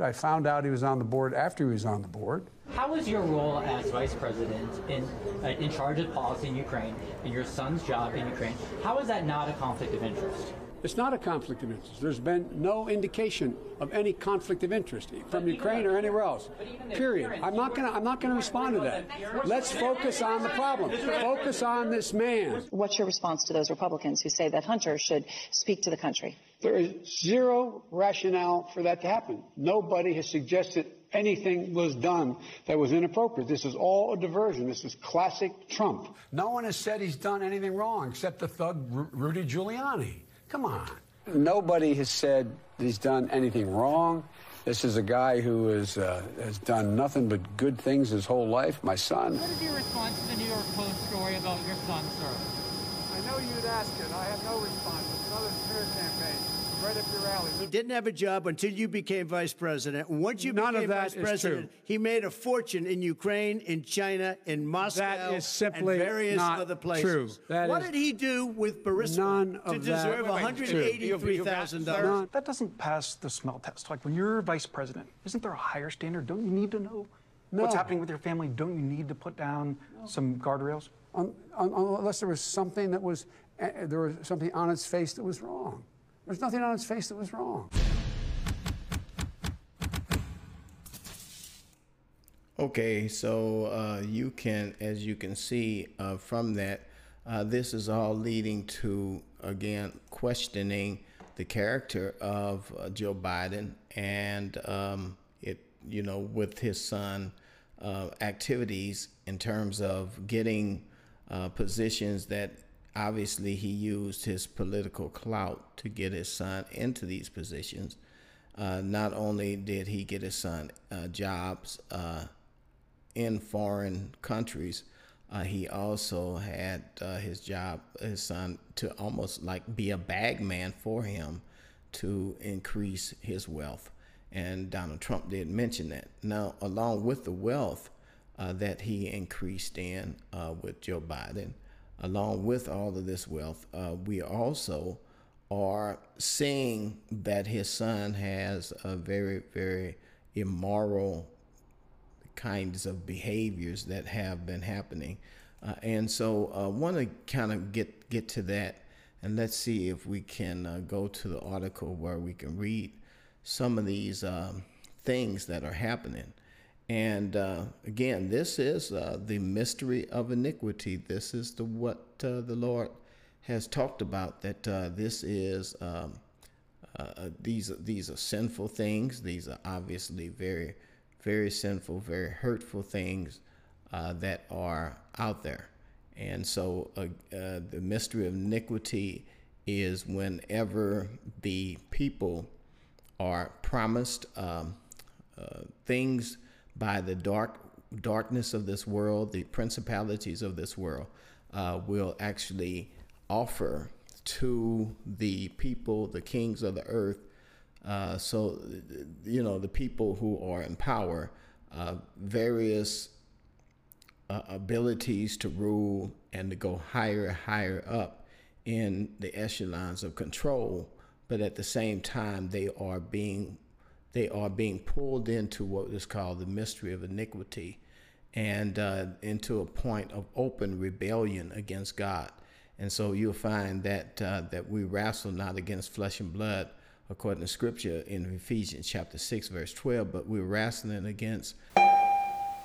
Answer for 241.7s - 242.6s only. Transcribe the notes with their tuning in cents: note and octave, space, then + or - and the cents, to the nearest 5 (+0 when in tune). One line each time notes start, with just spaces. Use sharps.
G5 +30